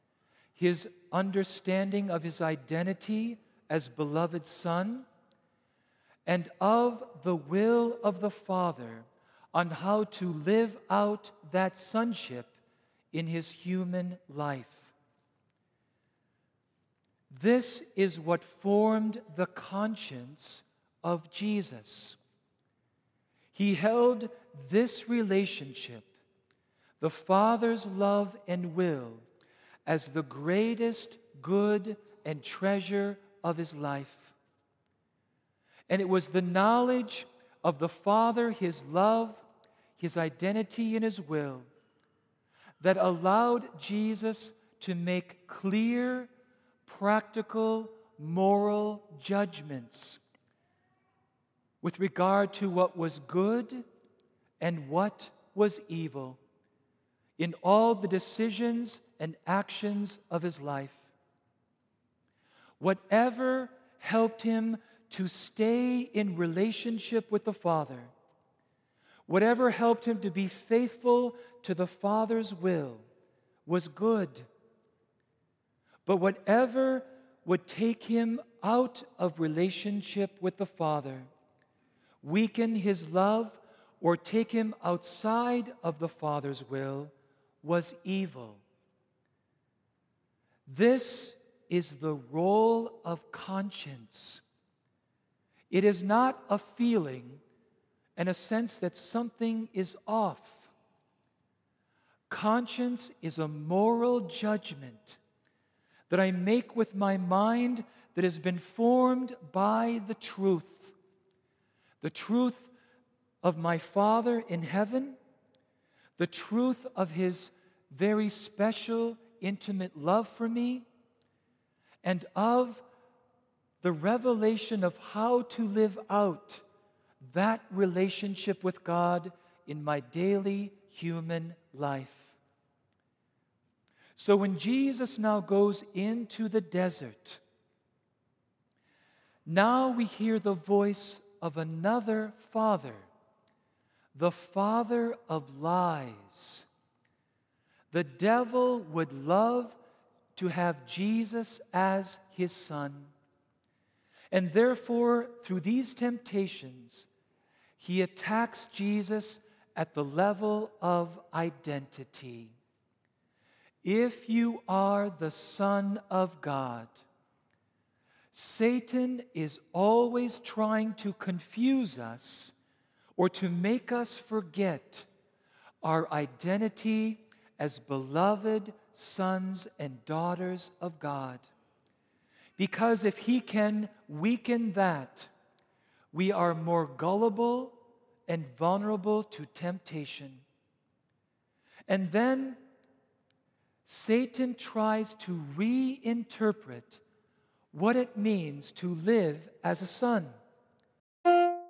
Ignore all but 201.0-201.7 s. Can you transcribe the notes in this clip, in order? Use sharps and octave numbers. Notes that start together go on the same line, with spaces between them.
F4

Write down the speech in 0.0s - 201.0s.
his understanding of his identity as beloved Son, and of the will of the Father on how to live out that sonship in his human life. This is what formed the conscience of Jesus. He held this relationship, the Father's love and will, as the greatest good and treasure of his life. And it was the knowledge of the Father, his love, his identity, and his will that allowed Jesus to make clear, practical, moral judgments with regard to what was good and what was evil in all the decisions and actions of his life. Whatever helped him to stay in relationship with the Father Whatever helped him to be faithful to the Father's will was good. But whatever would take him out of relationship with the Father, weaken his love, or take him outside of the Father's will was evil. This is the role of conscience. It is not a feeling and a sense that something is off. Conscience is a moral judgment that I make with my mind that has been formed by the truth. The truth of my Father in heaven, the truth of His very special, intimate love for me, and of the revelation of how to live out that relationship with God in my daily human life. So when Jesus now goes into the desert, now we hear the voice of another father, the father of lies. The devil would love to have Jesus as his son. And therefore, through these temptations, he attacks Jesus at the level of identity. If you are the Son of God, Satan is always trying to confuse us or to make us forget our identity as beloved sons and daughters of God. Because if he can weaken that, we are more gullible and vulnerable to temptation. And then Satan tries to reinterpret what it means to live as a son.